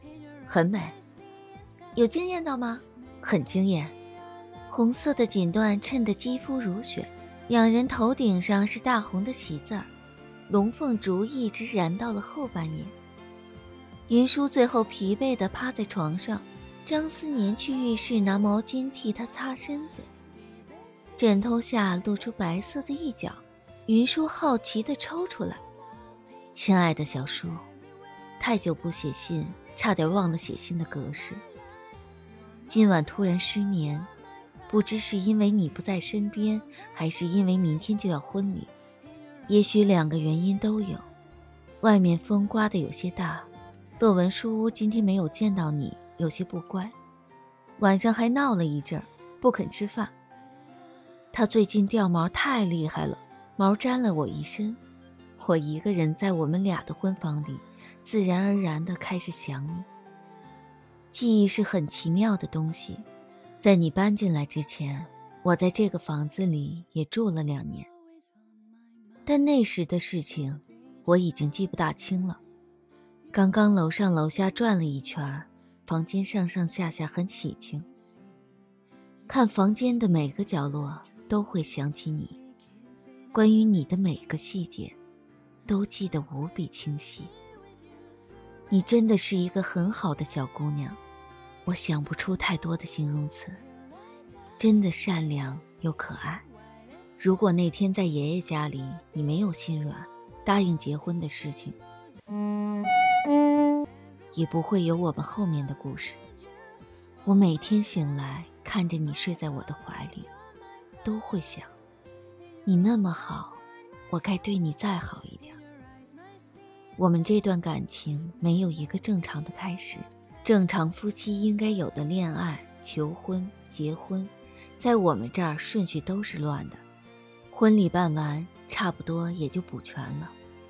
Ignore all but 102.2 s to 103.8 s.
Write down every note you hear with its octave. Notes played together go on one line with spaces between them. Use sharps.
G#3
F#5
D4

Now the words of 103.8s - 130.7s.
也不会有我们后面的故事。我每天醒来看着你睡在我的怀里，都会想，你那么好，我该对你再好一。我们这段感情没有一个正常的开始。正常夫妻应该有的恋爱、求婚、结婚，在我们这儿顺序都是乱的。婚礼办完，差不多也就补全了。